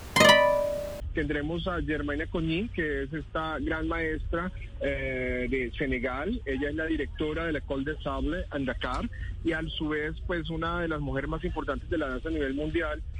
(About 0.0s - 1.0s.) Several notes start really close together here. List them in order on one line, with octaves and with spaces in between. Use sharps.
C6 D#5 D5 B5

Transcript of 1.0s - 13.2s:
Tendremos a Germaine Coñín, que es esta gran maestra eh, de Senegal. Ella es la directora de la École de Sable en Dakar y a su vez, pues, una de las mujeres más importantes de la danza a nivel mundial,